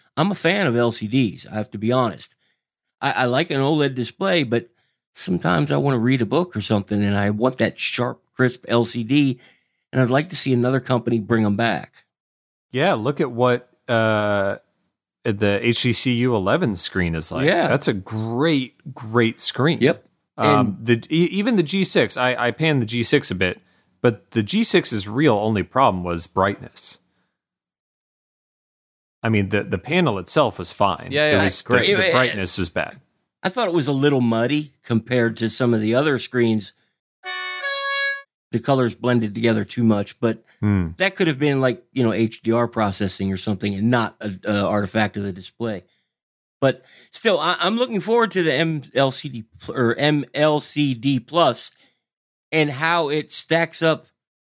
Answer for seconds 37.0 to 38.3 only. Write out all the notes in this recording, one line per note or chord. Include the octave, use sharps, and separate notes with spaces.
F#4 D5 F#5
C#5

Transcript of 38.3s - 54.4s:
The colors blended together too much, but Hmm. that could have been like you know HDR processing or something, and not an artifact of the display. But still, I, I'm looking forward to the MLCD or MLCD Plus and how it stacks up